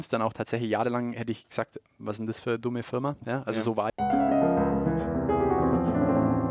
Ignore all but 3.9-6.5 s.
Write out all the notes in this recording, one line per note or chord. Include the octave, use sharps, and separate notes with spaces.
C#2 F#5
C#3 F5
E5
C#3 D#5
F3 A#4
C#2
C#2
E3
E2
C3
E2 G#4
C3 G4
F#4
E2 C4
F3 C4
A2
D4
F3 C#4
C4
A1 C#4
A2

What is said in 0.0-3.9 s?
es dann auch tatsächlich, jahrelang hätte ich gesagt, was ist denn das für eine dumme Firma? Ja, also ja. so war